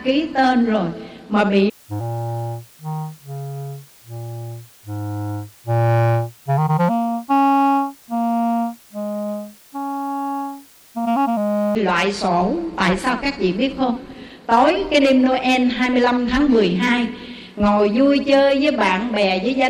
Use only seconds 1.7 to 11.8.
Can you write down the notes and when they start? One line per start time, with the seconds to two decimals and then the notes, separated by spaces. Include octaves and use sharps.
1.90 G#2
2.00 A#2
2.81 D#3
3.22 C#3
4.04 A#2
4.85 G#2
5.66 A#2
6.48 C#3
6.58 D#3
6.68 D#3
6.79 F3
6.89 A#3
7.30 C#4
8.11 A#3
8.93 G#3
9.74 C#4
10.96 A#3
11.06 A#3
11.16 C#4
11.27 A#3
11.37 G#3